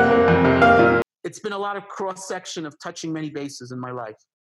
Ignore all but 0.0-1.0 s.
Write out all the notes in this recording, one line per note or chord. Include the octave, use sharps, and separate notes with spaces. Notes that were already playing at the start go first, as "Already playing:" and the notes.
Already playing: F2 C3 A#3 F#5
A#3
F2
C3
A#3 F5
A#2